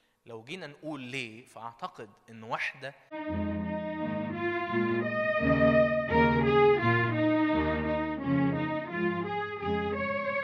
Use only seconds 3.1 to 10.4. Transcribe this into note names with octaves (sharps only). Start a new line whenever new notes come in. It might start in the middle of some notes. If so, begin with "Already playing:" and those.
Already playing: D#4
F2 F3 G#3
D#4
G#2 D#3 A#3
F4
A#2 G#3
D#5
D#2 C#3 A#3
D#2 C#3 A#3 A#4
G#4
A#2 A#3 F4
D#4
D#2 D#3 A#3
D#4
F2 C#3 F3 A#3 C#4
D#4
G#2 F3 G#3 F4
G#4
F2 C#3 G#3 G#4
C#5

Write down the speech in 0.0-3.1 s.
لو جينا نقول ليه فأعتقد إن واحدة